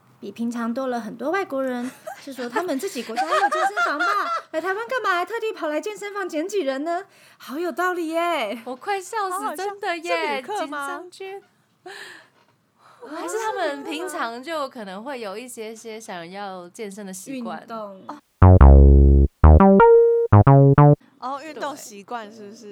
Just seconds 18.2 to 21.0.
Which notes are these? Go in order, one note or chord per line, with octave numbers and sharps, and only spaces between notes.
F#2
C#2
D#2
G3
A#4
G#2
C#3
D3